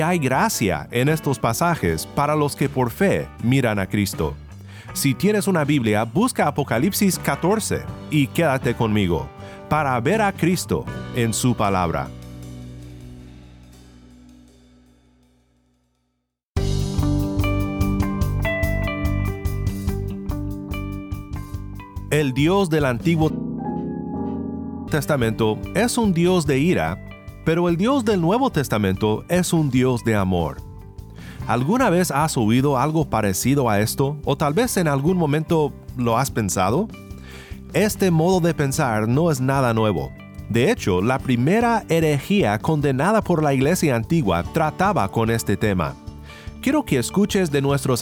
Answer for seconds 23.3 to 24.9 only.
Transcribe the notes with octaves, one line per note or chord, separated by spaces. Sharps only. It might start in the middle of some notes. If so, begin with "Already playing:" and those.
Already playing: C#2 C3 E3 A#3
G5
E2 C#3 F3 G#3 G#5
F2 C#3 G3 A#3